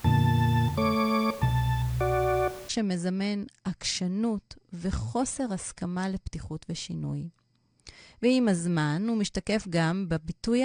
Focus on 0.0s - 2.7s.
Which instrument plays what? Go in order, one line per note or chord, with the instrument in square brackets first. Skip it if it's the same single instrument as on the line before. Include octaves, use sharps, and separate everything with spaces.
[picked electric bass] F2 D3 B3 [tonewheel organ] A#2 A5
[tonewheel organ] A3 C#5 D6
[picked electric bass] C2 B2 [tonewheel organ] A5
[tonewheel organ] F#4 D5